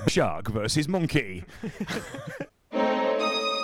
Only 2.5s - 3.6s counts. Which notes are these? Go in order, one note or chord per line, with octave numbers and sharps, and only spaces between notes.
G#3 A3 C4 D#4 C#5
D#6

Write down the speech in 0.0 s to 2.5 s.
shark versus monkey.